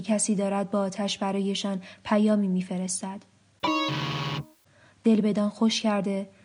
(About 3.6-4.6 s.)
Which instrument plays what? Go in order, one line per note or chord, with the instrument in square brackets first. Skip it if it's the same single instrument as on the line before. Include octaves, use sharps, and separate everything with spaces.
[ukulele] D#4 B5 [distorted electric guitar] C#5 D5
[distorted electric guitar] D#2 C#3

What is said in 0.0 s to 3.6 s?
کسی دارد با آتش برایشان پیامی میفرستد.